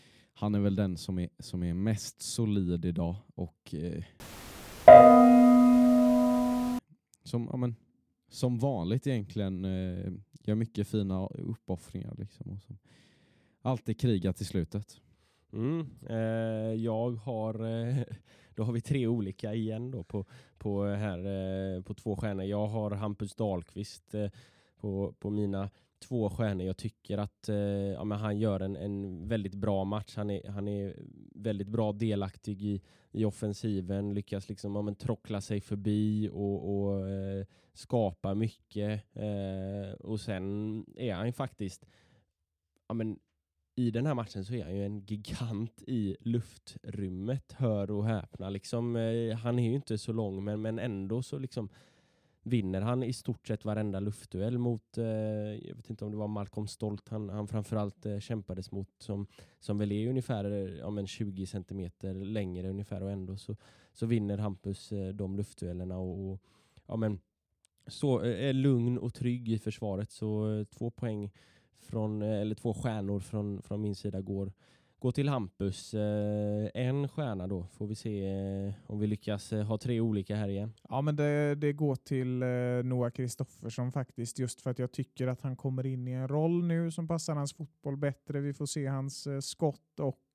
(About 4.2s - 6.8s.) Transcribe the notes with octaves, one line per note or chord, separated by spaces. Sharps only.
B3 D#5 F5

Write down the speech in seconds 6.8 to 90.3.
som, ja, men, som vanligt egentligen gör mycket fina uppoffringar. Liksom, och som alltid krigar till slutet. Mm, eh, jag har, eh, då har vi tre olika igen då på, på, här, eh, på två stjärnor. Jag har Hampus Dahlqvist på, på mina två stjärnor. Jag tycker att eh, ja, men han gör en, en väldigt bra match. Han är, han är väldigt bra delaktig i, i offensiven, lyckas liksom, ja, men, trockla sig förbi och, och eh, skapa mycket. Eh, och sen är han faktiskt ja, men, i den här matchen så är han ju en gigant i luftrummet, hör och häpna. Liksom, eh, han är ju inte så lång men, men ändå så liksom vinner han i stort sett varenda luftduell mot, eh, jag vet inte om det var Malcolm Stolt han, han framförallt eh, kämpades mot som, som väl är ungefär eh, ja, men 20 centimeter längre ungefär och ändå så, så vinner Hampus eh, de luftduellerna och, och ja, men, så, eh, är lugn och trygg i försvaret. Så eh, två poäng från, eller två stjärnor från, från min sida går gå till Hampus. Eh, en stjärna då, får vi se eh, om vi lyckas eh, ha tre olika här igen. Ja, men det, det går till Noah Kristoffersson faktiskt, just för att jag tycker att han kommer in i en roll nu som passar hans fotboll bättre. Vi får se hans skott och